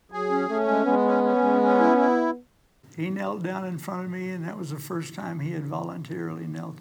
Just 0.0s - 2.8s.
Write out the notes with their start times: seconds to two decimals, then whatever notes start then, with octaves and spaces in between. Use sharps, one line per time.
0.12 F#3 G#4
0.31 C#4
0.49 A3 C#4
0.68 G#3
0.86 G#3 B3
1.05 C#4
1.24 C#4
1.42 G#3
1.62 C#4
1.80 E4
1.97 E4